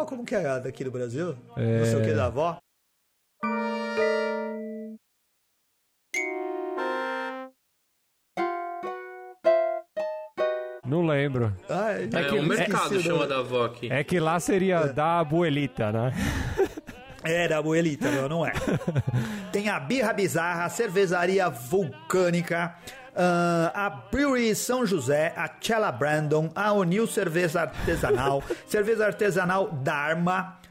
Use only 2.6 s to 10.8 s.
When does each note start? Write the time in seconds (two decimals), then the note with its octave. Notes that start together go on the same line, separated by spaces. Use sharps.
3.43 A3 A#4 D5 D6 D7
3.97 A4 D#5 B6
6.14 D#4 F4 F#4 C7 C#7
6.78 C4 A#4 C5 A5
8.37 F4 G4 F5 F#5
8.83 F#4 B4 F#5
9.44 F4 C5 E5 F5
9.97 D#5 A5
10.37 F#4 G4 B4 D#5